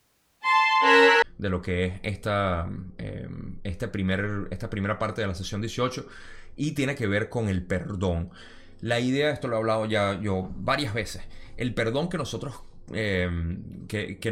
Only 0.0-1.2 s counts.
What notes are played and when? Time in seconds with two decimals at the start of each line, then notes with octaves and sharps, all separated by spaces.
0.44 A5 C6
0.83 C#4 A#4 E6 F#6 G#6 B6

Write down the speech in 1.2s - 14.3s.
de lo que es esta, eh, este primer, esta primera parte de la sesión 18 y tiene que ver con el perdón. La idea, esto lo he hablado ya yo varias veces, el perdón que nosotros que, que,